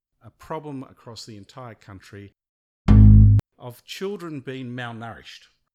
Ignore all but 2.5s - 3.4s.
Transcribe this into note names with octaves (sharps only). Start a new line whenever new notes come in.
G#1